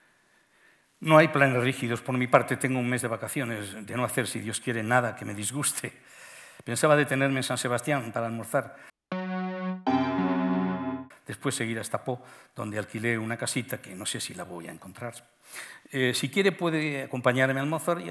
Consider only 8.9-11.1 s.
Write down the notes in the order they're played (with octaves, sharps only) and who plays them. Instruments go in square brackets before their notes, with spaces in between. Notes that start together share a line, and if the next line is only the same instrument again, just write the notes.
[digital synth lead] F#3
[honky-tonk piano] F#2 C3 [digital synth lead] G5
[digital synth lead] F#3